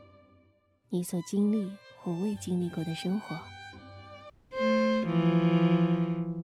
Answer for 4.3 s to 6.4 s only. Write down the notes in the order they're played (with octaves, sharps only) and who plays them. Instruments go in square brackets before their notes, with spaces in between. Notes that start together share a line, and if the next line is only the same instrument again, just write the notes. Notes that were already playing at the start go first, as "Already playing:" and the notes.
[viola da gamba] A3 C5
E3 F3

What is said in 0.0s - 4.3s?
你所经历或未经历过的生活。